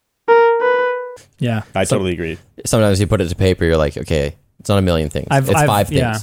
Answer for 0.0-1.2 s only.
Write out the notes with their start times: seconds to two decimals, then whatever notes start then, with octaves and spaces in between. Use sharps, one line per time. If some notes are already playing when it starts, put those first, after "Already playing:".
0.29 A#4
0.62 B4